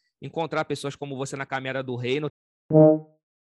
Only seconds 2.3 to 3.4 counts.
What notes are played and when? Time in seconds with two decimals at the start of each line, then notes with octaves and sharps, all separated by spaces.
2.72 D#3